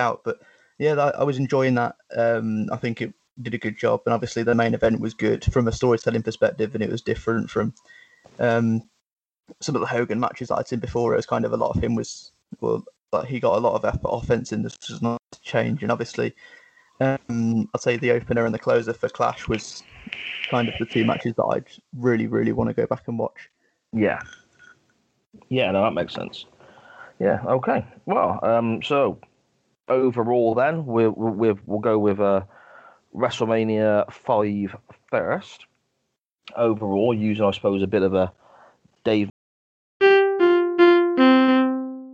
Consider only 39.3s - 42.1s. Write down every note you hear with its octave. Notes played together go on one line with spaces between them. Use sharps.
G4
F4
F4
C4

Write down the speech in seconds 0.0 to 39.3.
out. But yeah, I, I was enjoying that. Um, I think it did a good job, and obviously the main event was good from a storytelling perspective, and it was different from um, some of the Hogan matches that I'd seen before. It was kind of a lot of him was well, like he got a lot of effort offense in this was not change, and obviously, um, I'd say the opener and the closer for Clash was kind of the two matches that I'd really, really want to go back and watch. Yeah. Yeah, no, that makes sense. Yeah, okay. Well, um, so overall, then we'll we'll, we'll go with uh, WrestleMania five first. Overall, using I suppose a bit of a Dave